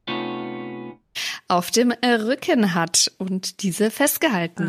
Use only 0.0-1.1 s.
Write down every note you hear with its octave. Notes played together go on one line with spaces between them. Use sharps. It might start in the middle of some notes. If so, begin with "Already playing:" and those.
C3 A3 B3 C#4 D#4 F4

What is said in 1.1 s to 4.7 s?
auf dem Rücken hat und diese festgehalten ah.